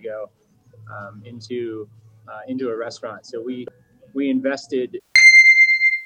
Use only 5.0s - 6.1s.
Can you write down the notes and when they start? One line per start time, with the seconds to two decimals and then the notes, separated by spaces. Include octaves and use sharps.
5.16 C7